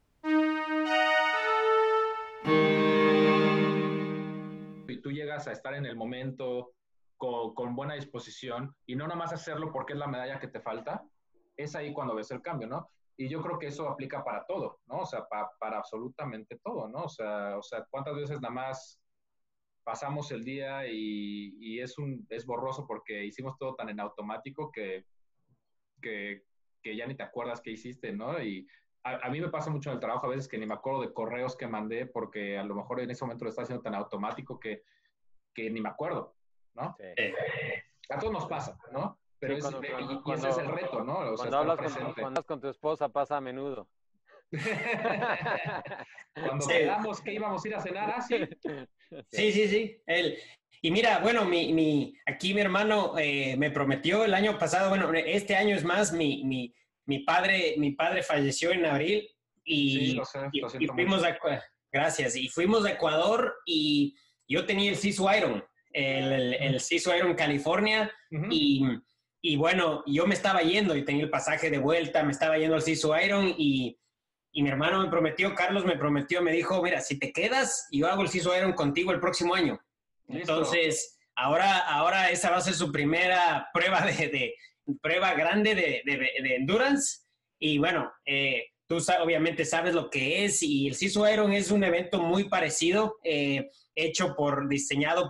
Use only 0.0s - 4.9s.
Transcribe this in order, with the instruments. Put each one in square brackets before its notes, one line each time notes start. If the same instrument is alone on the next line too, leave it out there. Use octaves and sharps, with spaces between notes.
[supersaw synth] D#4
D#5 F#5 A#5
A4
[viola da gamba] D#3 G3 G#3